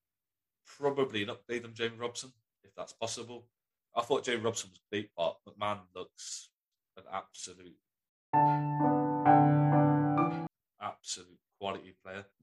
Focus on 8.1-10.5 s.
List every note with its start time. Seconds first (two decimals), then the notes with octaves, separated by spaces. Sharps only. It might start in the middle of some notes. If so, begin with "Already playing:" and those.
8.33 D3 A5
8.80 B3 D4
9.25 D3 G5
9.72 B3 D4
10.18 E3 D6